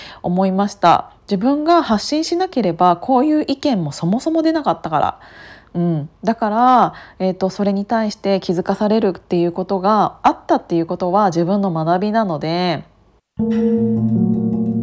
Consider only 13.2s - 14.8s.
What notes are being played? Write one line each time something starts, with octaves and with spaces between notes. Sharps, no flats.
A3 A#3
A#3
A#2
A#2
F#3
A#2
A#2